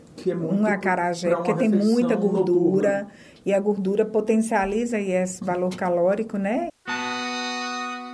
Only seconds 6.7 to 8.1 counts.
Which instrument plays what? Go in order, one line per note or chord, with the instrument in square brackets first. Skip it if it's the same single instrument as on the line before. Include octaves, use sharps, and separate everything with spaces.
[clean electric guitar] B3 A5 [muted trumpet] F#4 [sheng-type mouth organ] D#6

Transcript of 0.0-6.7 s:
Que é muito Um acarajé, porque tem muita gordura. noturna. E a gordura potencializa esse valor calórico, né?